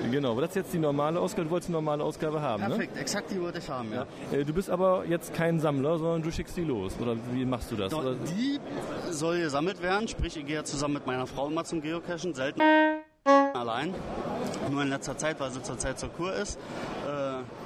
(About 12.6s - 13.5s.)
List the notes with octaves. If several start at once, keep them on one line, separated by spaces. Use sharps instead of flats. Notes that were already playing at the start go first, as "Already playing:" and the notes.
Already playing: D#4
C#4